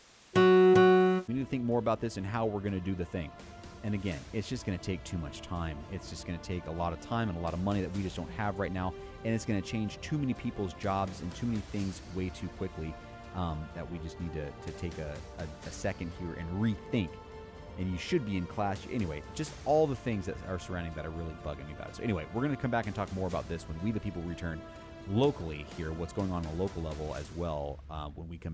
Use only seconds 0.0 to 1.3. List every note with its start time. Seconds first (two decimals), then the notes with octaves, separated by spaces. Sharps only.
0.36 F#3 F#4
0.75 F#3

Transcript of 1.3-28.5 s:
We need to think more about this and how we're going to do the thing. And again, it's just going to take too much time. It's just going to take a lot of time and a lot of money that we just don't have right now. And it's going to change too many people's jobs and too many things way too quickly um, that we just need to, to take a, a, a second here and rethink. And you should be in class. Anyway, just all the things that are surrounding that are really bugging me about it. So, anyway, we're going to come back and talk more about this when we, the people, return locally here, what's going on on a local level as well uh, when we come